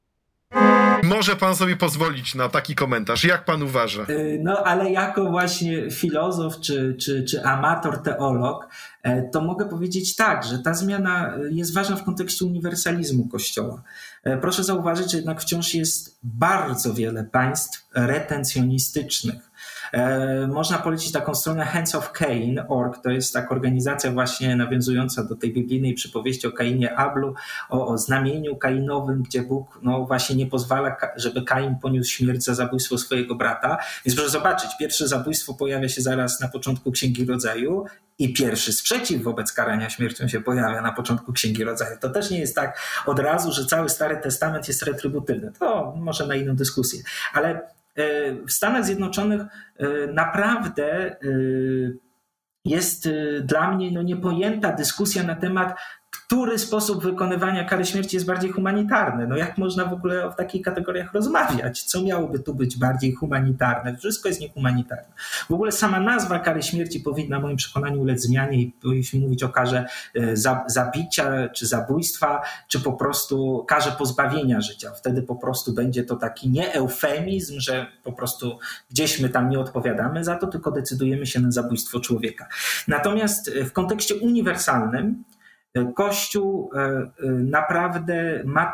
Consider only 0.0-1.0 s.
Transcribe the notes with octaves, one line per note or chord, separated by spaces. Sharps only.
G#3 B3 G#4 C5